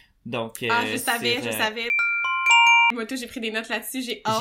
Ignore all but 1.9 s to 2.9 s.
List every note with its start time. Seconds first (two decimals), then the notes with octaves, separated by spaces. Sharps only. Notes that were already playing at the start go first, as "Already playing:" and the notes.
Already playing: D7
1.99 F6
2.24 C6
2.46 D7
2.50 A#5 F7
2.67 D7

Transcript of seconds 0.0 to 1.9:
Donc, euh, Ah, je savais, je euh, savais.